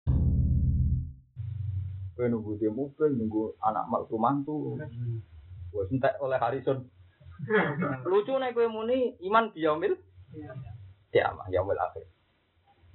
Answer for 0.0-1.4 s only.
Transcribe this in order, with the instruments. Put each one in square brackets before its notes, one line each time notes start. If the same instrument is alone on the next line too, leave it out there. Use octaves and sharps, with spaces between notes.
[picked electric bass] E1 C2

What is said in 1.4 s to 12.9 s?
Kowe nunggu dia mobil, nunggu anak mantu mantu. Wes entek oleh Harrison. Lucu nih kowe muni iman biyaumil. Ya, yaumil akhir.